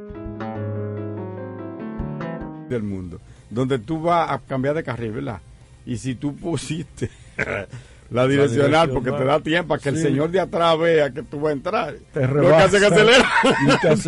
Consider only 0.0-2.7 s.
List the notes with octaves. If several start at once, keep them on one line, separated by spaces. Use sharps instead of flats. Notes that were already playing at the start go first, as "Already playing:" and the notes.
Already playing: G#3 G#4
G#2
E4
G#2
A2 G#3
G#2 C#4
G#3
E4
F#3
C4
E4
D3 A3
D3 F#3
E3 C4
D#3 E3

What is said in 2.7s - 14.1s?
del mundo donde tú vas a cambiar de carril, ¿verdad? Y si tú pusiste la direccional, porque te da tiempo para que el señor de atrás vea que tú vas a entrar. Te rebasa. que acelera.